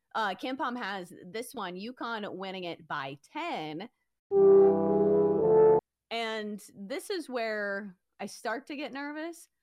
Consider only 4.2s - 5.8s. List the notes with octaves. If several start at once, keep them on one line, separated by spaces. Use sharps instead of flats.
G2 E3 G3 G4
G#4
D2 D3 F3 A4